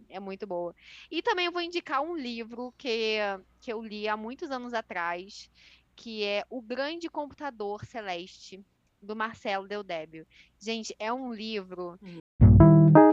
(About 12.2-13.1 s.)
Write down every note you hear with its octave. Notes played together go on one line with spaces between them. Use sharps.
A#1 G2 A#2
D#3 G3 E4
D#4 G#4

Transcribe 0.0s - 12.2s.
É muito boa. E também eu vou indicar um livro que, que eu li há muitos anos atrás, que é O Grande Computador Celeste, do Marcelo Deldébio. Gente, é um livro